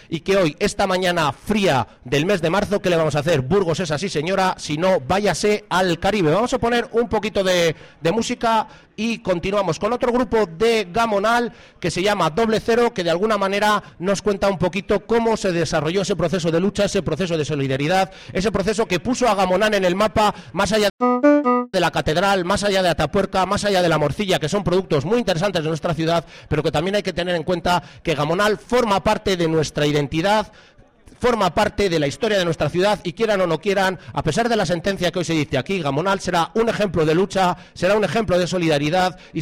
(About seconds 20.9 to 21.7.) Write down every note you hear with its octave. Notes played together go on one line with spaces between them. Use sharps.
B3
D4
B3